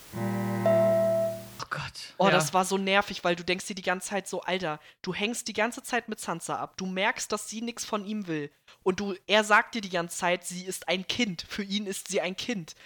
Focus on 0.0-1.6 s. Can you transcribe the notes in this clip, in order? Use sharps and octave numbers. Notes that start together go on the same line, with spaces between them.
A#2 G3
E5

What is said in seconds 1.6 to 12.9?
Oh Gott. Oh, ja. das war so nervig, weil du denkst dir die ganze Zeit so, Alter, du hängst die ganze Zeit mit Sansa ab. Du merkst, dass sie nichts von ihm will. Und du, er sagt dir die ganze Zeit, sie ist ein Kind. Für ihn ist sie ein Kind.